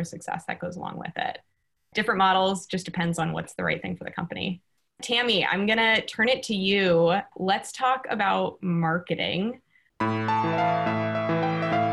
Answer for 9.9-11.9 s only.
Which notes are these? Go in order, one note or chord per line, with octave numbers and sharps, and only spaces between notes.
A2 B5
A5
E3
E5
F5
A2 E5
E5
E3
G5
E5
A2 F5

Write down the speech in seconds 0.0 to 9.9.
success that goes along with it. Different models just depends on what's the right thing for the company. Tammy, I'm going to turn it to you. Let's talk about marketing.